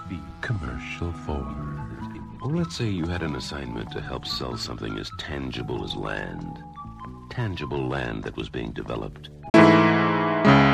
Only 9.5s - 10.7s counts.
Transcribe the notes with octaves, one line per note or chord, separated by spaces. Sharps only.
G#2 E3 A3 E4
C#2 C#3 G#3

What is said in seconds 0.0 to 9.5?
Commercial forward. Or let's say you had an assignment to help sell something as tangible as land. Tangible land that was being developed,